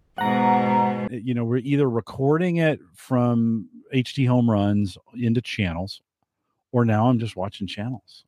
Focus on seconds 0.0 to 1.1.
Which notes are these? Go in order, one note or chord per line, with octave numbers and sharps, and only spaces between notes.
G#2 B2 F#5 A#5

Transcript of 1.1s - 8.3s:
You know, we're either recording it from HD home runs into channels, or now I'm just watching channels.